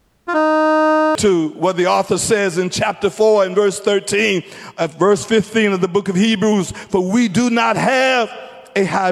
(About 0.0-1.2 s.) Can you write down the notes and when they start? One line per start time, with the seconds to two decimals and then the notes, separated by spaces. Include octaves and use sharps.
0.28 F4
0.34 D#4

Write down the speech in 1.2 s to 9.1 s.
to what the author says in chapter 4 and verse 13, at uh, verse 15 of the book of Hebrews. For we do not have a high